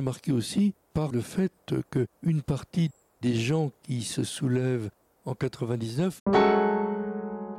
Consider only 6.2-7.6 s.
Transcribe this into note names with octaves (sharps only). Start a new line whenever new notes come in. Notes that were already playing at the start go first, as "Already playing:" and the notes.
G3
F#3 G#3 A3 C#4 F#4 A4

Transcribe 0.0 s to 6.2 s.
marqués aussi par le fait que une partie des gens qui se soulèvent en 99